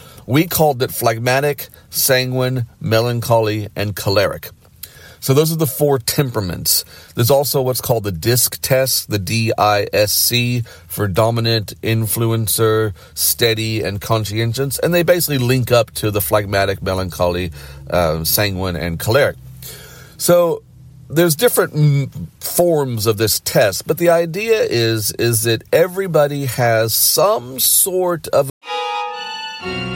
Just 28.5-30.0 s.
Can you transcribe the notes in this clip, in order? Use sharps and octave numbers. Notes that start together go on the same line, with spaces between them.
A#4 B4 G#5 A#5 D#6
A5 F#6
B1 F2 F#3 F#4 F6